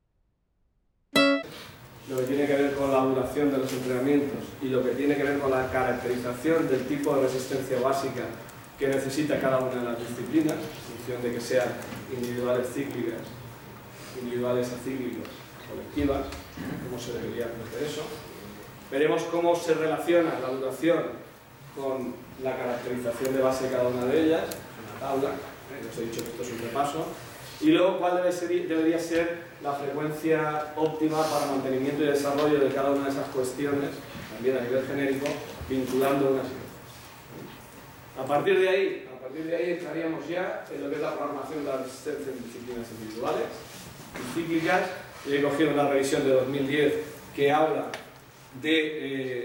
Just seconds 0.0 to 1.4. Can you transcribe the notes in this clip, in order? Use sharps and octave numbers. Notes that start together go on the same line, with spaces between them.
C#4 E5